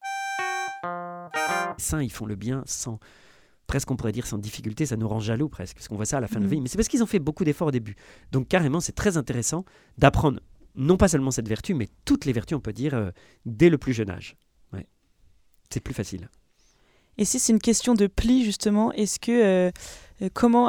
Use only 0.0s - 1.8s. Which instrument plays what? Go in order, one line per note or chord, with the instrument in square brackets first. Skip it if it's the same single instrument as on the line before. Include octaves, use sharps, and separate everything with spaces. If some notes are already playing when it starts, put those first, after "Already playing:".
[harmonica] G5
[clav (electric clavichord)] F#4
F3
[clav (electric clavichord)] D#4 A#4 [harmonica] G5
[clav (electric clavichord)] F3 G3 F4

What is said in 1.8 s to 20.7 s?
saints, ils font le bien sans, presque on pourrait dire sans difficulté, ça nous rend jaloux presque, parce qu'on voit ça à la fin de la vie. Mais c'est parce qu'ils ont fait beaucoup d'efforts au début. Donc carrément, c'est très intéressant d'apprendre non pas seulement cette vertu, mais toutes les vertus, on peut dire, euh, dès le plus jeune âge. Ouais. C'est plus facile. Et si c'est une question de pli, justement, est-ce que euh, comment